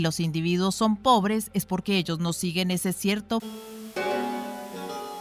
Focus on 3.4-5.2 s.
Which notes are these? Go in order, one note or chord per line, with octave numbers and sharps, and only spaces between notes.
A3
G3 G#3 C#4 F#4 C5 D5
B3
F#2 C#4
G#4 D5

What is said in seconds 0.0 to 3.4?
los individuos son pobres es porque ellos no siguen ese cierto